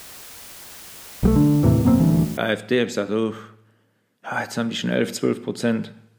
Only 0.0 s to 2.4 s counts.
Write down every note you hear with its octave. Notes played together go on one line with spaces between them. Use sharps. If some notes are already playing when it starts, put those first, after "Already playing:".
B1 G3 A3
D3
D#2 A2 C3 E3
F#2 B2 A#3 C4
D#1 D2 E3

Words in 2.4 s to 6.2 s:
AfD, habe ich gesagt, oh, jetzt haben die schon 11, 12 Prozent.